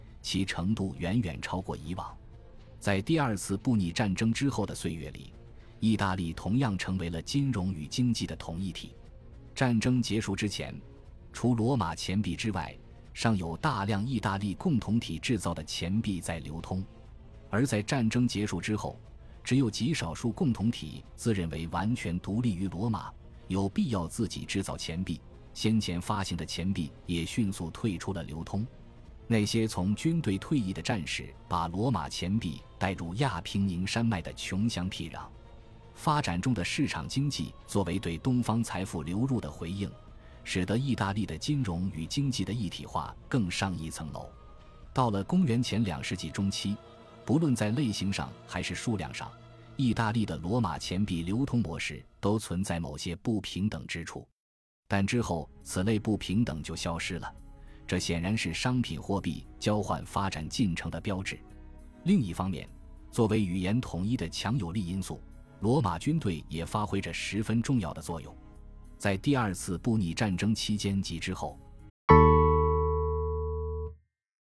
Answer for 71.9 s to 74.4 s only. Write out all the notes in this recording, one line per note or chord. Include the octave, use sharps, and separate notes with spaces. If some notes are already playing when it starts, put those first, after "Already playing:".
D#2 A4 B5 C#6